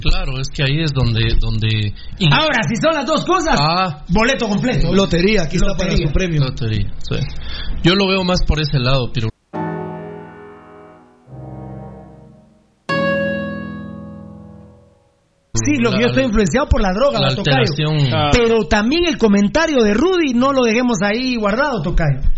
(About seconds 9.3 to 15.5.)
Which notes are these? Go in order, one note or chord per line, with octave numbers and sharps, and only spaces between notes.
E2 G#2 F#4 A5
C2 A2 D#3
E2 G#2 B2 C#5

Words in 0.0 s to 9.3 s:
Claro, es que ahí es donde. donde Ahora, si son las dos cosas, Ah. boleto completo. Lotería, aquí está para su premio. Lotería, sí. Yo lo veo más por ese lado, pero.